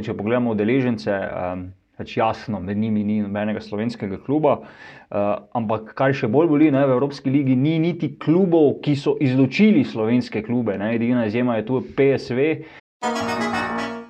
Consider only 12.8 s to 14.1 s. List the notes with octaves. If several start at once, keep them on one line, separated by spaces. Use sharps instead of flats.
A#3 B3 D#4
C#4 E4
A#1
D#4 F#4
A#2 E4 G#4
A#1 D#4 F#4
A#3
C#4 E4